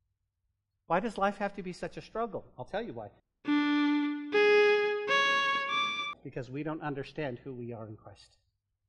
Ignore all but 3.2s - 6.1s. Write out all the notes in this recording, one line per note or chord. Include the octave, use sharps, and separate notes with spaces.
D4
G#4
C#5
D6